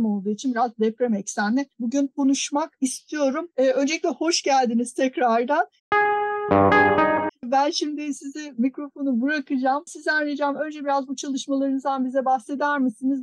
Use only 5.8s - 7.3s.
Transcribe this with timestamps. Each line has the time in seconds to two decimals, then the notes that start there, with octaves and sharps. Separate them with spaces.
5.92 G#4
6.51 G2
6.72 G#4
6.98 D#4